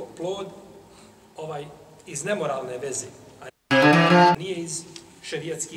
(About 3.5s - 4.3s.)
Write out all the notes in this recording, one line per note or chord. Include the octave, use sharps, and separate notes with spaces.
C3
D3
E3
F3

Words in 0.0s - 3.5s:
plod ovaj iz nemoralne veze, a